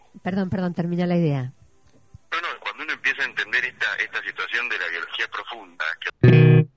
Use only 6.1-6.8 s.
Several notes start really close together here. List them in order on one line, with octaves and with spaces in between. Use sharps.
B2 E3 D#3